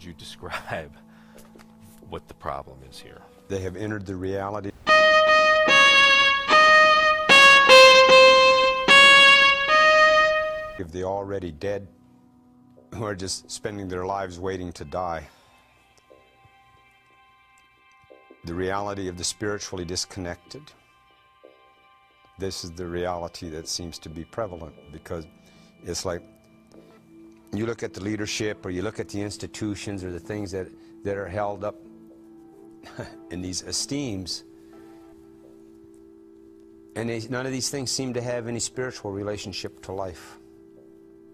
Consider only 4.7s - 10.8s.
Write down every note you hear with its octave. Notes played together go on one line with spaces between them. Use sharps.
D#5
D#5
C#5
D#5
C#5
C5
C5
C#5
D#5